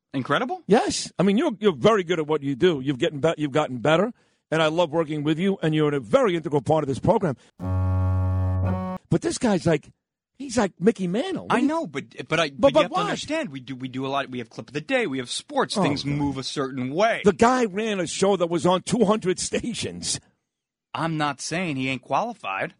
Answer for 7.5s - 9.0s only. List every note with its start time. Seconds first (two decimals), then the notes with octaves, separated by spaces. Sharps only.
7.60 F#2
8.66 F#3